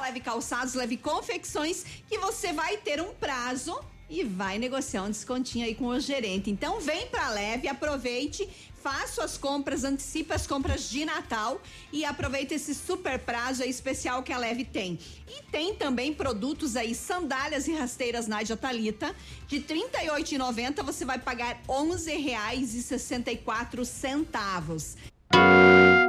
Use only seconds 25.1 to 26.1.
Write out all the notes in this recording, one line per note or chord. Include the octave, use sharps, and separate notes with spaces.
F#2 B3 F#4 F5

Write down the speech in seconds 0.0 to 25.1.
Leve Calçados, Leve Confecções, que você vai ter um prazo e vai negociar um descontinho aí com o gerente. Então, vem pra Leve, aproveite. Faça as compras, antecipe as compras de Natal e aproveite esse super prazo aí especial que a Leve tem. E tem também produtos aí, sandálias e rasteiras Nádia Talita, de R$ 38,90 você vai pagar R$ reais e 64 centavos.